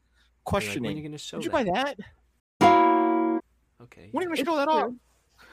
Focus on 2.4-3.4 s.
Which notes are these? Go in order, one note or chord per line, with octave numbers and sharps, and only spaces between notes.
A#3 E4 F#4 C#5 F5